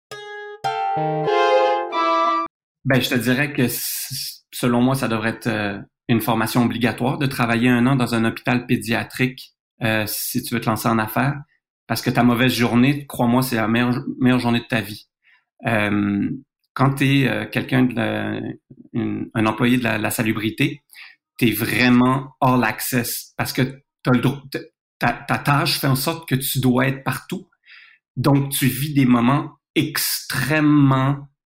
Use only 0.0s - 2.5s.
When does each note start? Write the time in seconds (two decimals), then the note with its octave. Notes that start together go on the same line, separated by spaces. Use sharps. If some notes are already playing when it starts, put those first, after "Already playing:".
0.11 G#4
0.64 G4 A4 F5
0.97 D#3
1.27 F4 G#4 C5
1.92 E4 D6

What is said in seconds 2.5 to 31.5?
Ben, je te dirais que selon moi, ça devrait être euh, une formation obligatoire de travailler un an dans un hôpital pédiatrique si tu veux te lancer en affaires. Parce que ta mauvaise journée, crois-moi, c'est la meilleure, journée de ta vie. Euh, quand tu es euh, quelqu'un un employé de la, salubrité, tu es vraiment all access parce que le, ta, ta tâche fait en sorte que tu dois être partout. Donc, tu vis des moments extrêmement